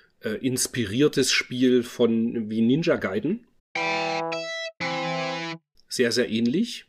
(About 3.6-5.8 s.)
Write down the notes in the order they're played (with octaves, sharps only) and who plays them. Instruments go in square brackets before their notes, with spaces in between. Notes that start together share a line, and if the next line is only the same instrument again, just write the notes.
[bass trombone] E3 [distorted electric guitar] G5 B5
[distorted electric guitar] E5
[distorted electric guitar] E3 [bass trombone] C4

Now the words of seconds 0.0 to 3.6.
äh, inspiriertes Spiel von wie Ninja Gaiden.